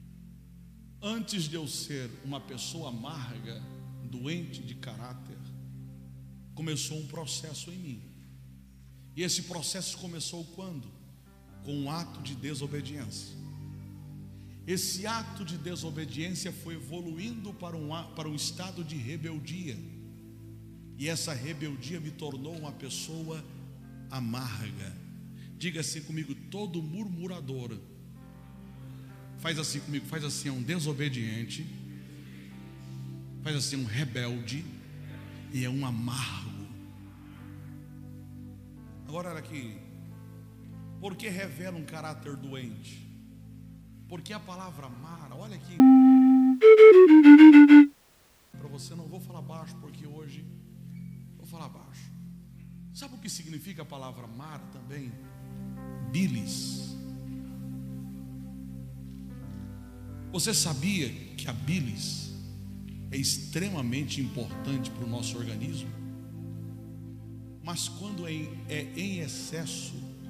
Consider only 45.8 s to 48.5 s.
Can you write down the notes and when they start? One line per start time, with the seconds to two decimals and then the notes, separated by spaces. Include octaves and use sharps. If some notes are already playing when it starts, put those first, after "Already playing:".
Already playing: C4
46.62 A4
46.77 A4
46.93 F#4
47.08 D#4
47.23 D4
47.38 D#4
47.52 D4
47.68 D4